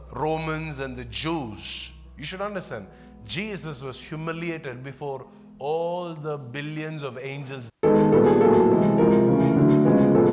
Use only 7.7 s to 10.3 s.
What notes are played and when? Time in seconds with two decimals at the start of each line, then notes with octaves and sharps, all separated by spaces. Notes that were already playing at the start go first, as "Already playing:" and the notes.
7.83 D#3 G#3 B3 A4
8.12 A#2 G3 B3 A4
8.26 G#4
8.41 A2 F#3 A#3 A4
8.70 C3 E3 G#3
8.98 C3 F3 G#3 A#4
9.28 C#3 E3 A3
9.56 D3 F#3 A3
9.85 C#3 F3 G#3 B3
10.14 A#2 F3 G#3 B3 A4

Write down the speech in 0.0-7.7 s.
Romans and the Jews. You should understand, Jesus was humiliated before all the billions of angels